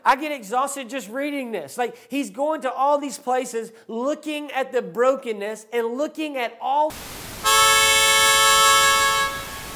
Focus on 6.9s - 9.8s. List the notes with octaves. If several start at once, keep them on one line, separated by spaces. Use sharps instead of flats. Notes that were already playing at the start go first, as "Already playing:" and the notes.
A4 C#5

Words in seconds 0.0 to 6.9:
I get exhausted just reading this. Like he's going to all these places, looking at the brokenness and looking at all